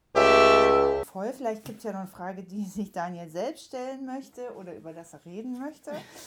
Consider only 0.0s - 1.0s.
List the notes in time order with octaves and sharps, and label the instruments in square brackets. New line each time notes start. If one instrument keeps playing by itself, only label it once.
[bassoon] C#2 [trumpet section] A3 G4 E5